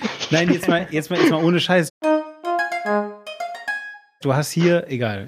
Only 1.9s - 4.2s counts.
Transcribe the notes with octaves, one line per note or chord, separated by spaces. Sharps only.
D#4 D#5
F4 D#5
G#5
F5
G#3 G#5
D#5
F5
A#5
G#5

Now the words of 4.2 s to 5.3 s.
Du hast hier, egal.